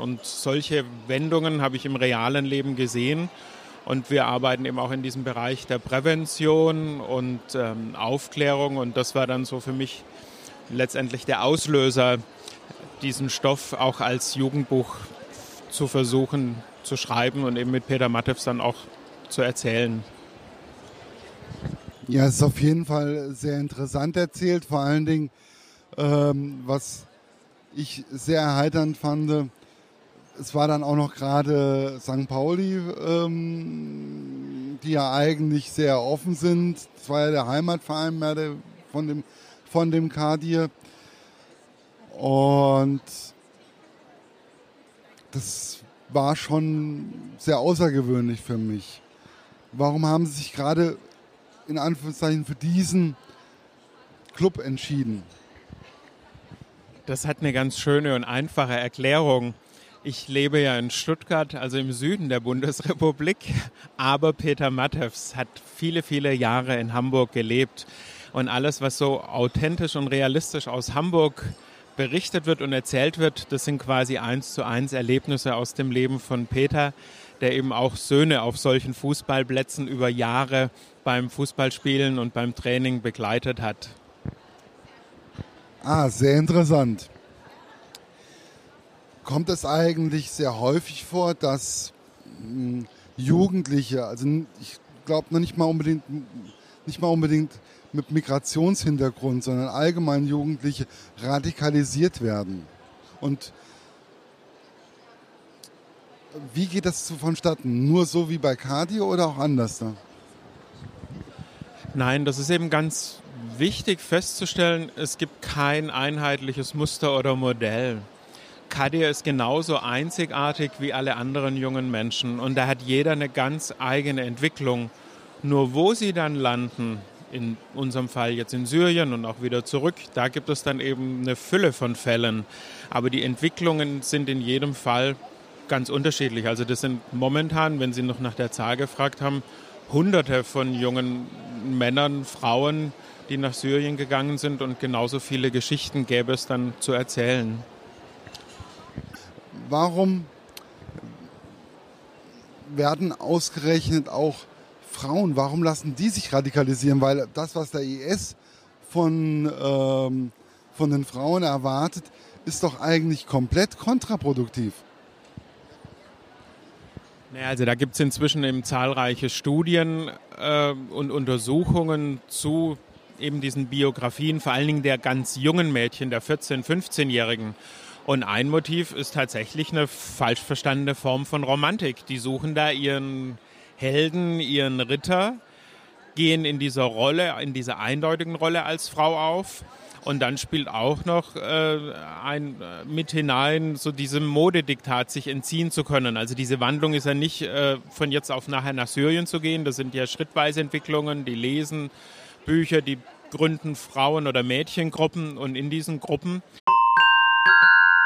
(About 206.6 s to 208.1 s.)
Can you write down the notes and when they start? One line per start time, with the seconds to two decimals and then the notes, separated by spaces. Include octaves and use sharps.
206.67 A#5 C6
206.97 G6 F7
207.46 F6 G6 G#6
207.62 F#6 G6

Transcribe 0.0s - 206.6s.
Und solche Wendungen habe ich im realen Leben gesehen. Und wir arbeiten eben auch in diesem Bereich der Prävention und ähm, Aufklärung. Und das war dann so für mich letztendlich der Auslöser, diesen Stoff auch als Jugendbuch zu versuchen zu schreiben und eben mit Peter Mattefs dann auch zu erzählen. Ja, es ist auf jeden Fall sehr interessant erzählt, vor allen Dingen, ähm, was ich sehr erheiternd fand, es war dann auch noch gerade St. Pauli, ähm, die ja eigentlich sehr offen sind. Es war ja der Heimatverein mehr der, von dem, von dem Kadir. Und das war schon sehr außergewöhnlich für mich. Warum haben Sie sich gerade in Anführungszeichen für diesen Club entschieden? Das hat eine ganz schöne und einfache Erklärung. Ich lebe ja in Stuttgart, also im Süden der Bundesrepublik, aber Peter Mattefs hat viele, viele Jahre in Hamburg gelebt. Und alles, was so authentisch und realistisch aus Hamburg berichtet wird und erzählt wird, das sind quasi eins zu eins Erlebnisse aus dem Leben von Peter, der eben auch Söhne auf solchen Fußballplätzen über Jahre beim Fußballspielen und beim Training begleitet hat. Ah, sehr interessant. Kommt es eigentlich sehr häufig vor, dass hm, Jugendliche, also ich glaube noch nicht mal unbedingt, nicht mal unbedingt mit Migrationshintergrund, sondern allgemein Jugendliche radikalisiert werden. Und wie geht das vonstatten? Nur so wie bei Cardio oder auch anders da? Nein, das ist eben ganz wichtig festzustellen, es gibt kein einheitliches Muster oder Modell. Kadir ist genauso einzigartig wie alle anderen jungen Menschen und da hat jeder eine ganz eigene Entwicklung. Nur wo sie dann landen, in unserem Fall jetzt in Syrien und auch wieder zurück, da gibt es dann eben eine Fülle von Fällen. Aber die Entwicklungen sind in jedem Fall ganz unterschiedlich. Also das sind momentan, wenn Sie noch nach der Zahl gefragt haben, hunderte von jungen Männern, Frauen, die nach Syrien gegangen sind und genauso viele Geschichten gäbe es dann zu erzählen. Warum werden ausgerechnet auch Frauen, warum lassen die sich radikalisieren? Weil das, was der IS von, ähm, von den Frauen erwartet, ist doch eigentlich komplett kontraproduktiv. Naja, also da gibt es inzwischen eben zahlreiche Studien äh, und Untersuchungen zu eben diesen Biografien, vor allen Dingen der ganz jungen Mädchen, der 14-, 15-Jährigen. Und ein Motiv ist tatsächlich eine falsch verstandene Form von Romantik. Die suchen da ihren Helden, ihren Ritter, gehen in dieser Rolle, in dieser eindeutigen Rolle als Frau auf. Und dann spielt auch noch äh, ein, äh, mit hinein, so diesem Modediktat sich entziehen zu können. Also diese Wandlung ist ja nicht äh, von jetzt auf nachher nach Syrien zu gehen. Das sind ja schrittweise Entwicklungen, die lesen Bücher, die gründen Frauen- oder Mädchengruppen und in diesen Gruppen